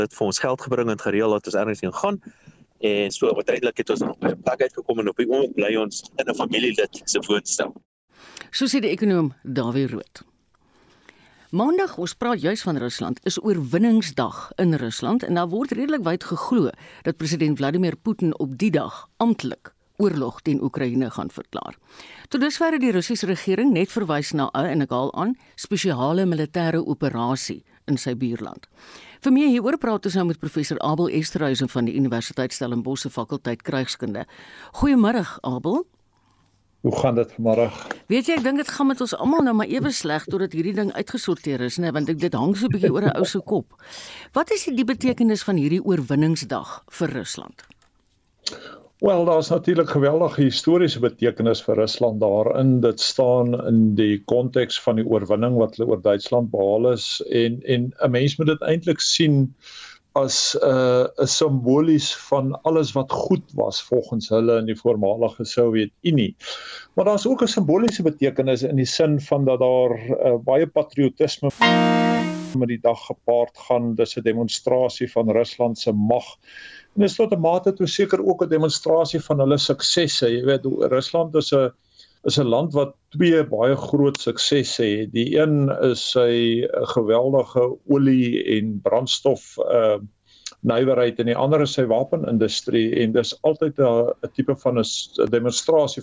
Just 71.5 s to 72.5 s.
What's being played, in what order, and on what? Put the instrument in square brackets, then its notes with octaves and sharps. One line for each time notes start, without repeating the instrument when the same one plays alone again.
[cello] F3 D#4 [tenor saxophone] A#3 [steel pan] A#5 C6